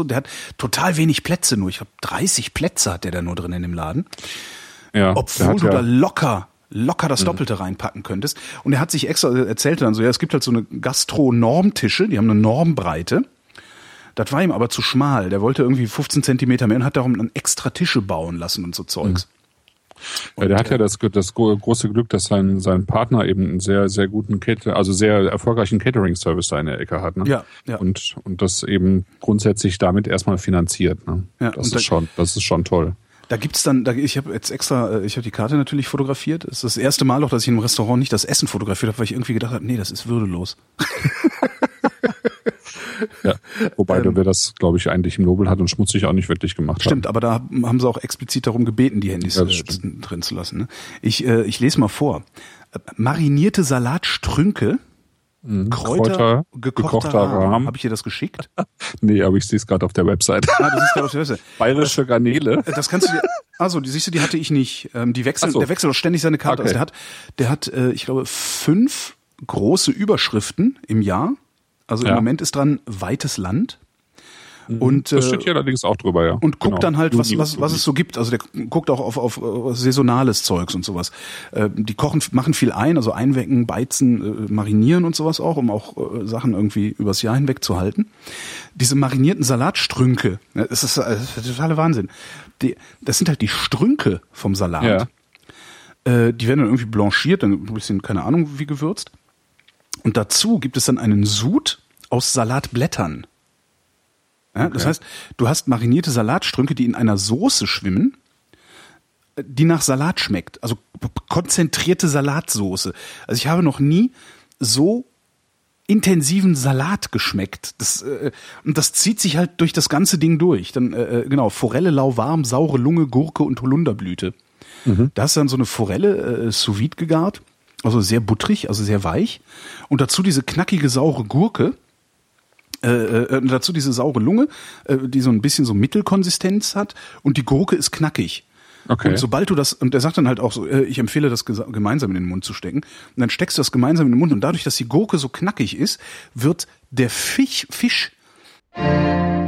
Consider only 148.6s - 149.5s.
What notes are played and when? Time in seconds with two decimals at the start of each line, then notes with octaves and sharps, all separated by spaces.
148.78 F2 D3 F3 F4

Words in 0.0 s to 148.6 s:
Der hat total wenig Plätze nur. Ich habe 30 Plätze hat der da nur drin in dem Laden. Ja, Obwohl du ja da locker locker das mhm. Doppelte mhm. reinpacken könntest. Und er hat sich extra, erzählte dann so, ja, es gibt halt so eine Gastro-Normtische, die haben eine Normbreite. Das war ihm aber zu schmal. Der wollte irgendwie 15 Zentimeter mehr und hat darum dann extra Tische bauen lassen und so Zeugs. Mhm. Ja, der hat ja das, das große Glück, dass sein, sein Partner eben einen sehr, sehr guten Cater, also sehr erfolgreichen Catering-Service da in der Ecke hat. Ne? Ja, ja. Und, und das eben grundsätzlich damit erstmal finanziert. Ne? Ja, das, ist da, schon, das ist schon toll. Da gibt's dann, da, ich habe jetzt extra, äh, ich habe die Karte natürlich fotografiert. Es ist das erste Mal auch, dass ich im Restaurant nicht das Essen fotografiert habe, weil ich irgendwie gedacht habe, nee, das ist würdelos. Ja, wobei ähm, wir das, glaube ich, eigentlich im Nobel hat und schmutzig auch nicht wirklich gemacht Stimmt, haben. aber da haben sie auch explizit darum gebeten, die Handys ja, äh, drin zu lassen. Ne? Ich, äh, ich lese mal vor. Marinierte Salatstrünke, mhm. Kräuter, Kräuter gekochter, gekochter Rahm. Habe ich dir das geschickt? nee, aber ich sehe es gerade auf der Website. Ah, du siehst gerade auf der Website. Bayerische Garnele. Äh, das kannst du dir. Also, die siehst du, die hatte ich nicht. Ähm, die wechseln, so. der wechselt auch ständig seine Karte. Okay. Also der hat, der hat, äh, ich glaube, fünf große Überschriften im Jahr. Also ja. im Moment ist dran weites Land. Mhm. Und, das steht äh, hier allerdings auch drüber, ja. Und guckt genau. dann halt, was, was, was es so gibt. Also der guckt auch auf, auf, saisonales Zeugs und sowas. Äh, die kochen, machen viel ein, also einwecken, beizen, äh, marinieren und sowas auch, um auch äh, Sachen irgendwie übers Jahr hinweg zu halten. Diese marinierten Salatstrünke, das ist, das ist der totale Wahnsinn. Die, das sind halt die Strünke vom Salat. Ja. Äh, die werden dann irgendwie blanchiert, dann ein bisschen, keine Ahnung, wie gewürzt. Und dazu gibt es dann einen Sud aus Salatblättern. Ja, okay. Das heißt, du hast marinierte Salatstrünke, die in einer Soße schwimmen, die nach Salat schmeckt. Also konzentrierte Salatsoße. Also ich habe noch nie so intensiven Salat geschmeckt. Das, äh, und das zieht sich halt durch das ganze Ding durch. Dann, äh, äh genau, Forelle lauwarm, saure Lunge, Gurke und Holunderblüte. Mhm. Da ist dann so eine Forelle äh, sous vide gegart also sehr butterig, also sehr weich. Und dazu diese knackige, saure Gurke. Äh, äh, dazu diese saure Lunge, äh, die so ein bisschen so Mittelkonsistenz hat. Und die Gurke ist knackig. Okay. Und sobald du das, und er sagt dann halt auch so, äh, ich empfehle das gemeinsam in den Mund zu stecken. Und dann steckst du das gemeinsam in den Mund und dadurch, dass die Gurke so knackig ist, wird der Fisch, Fisch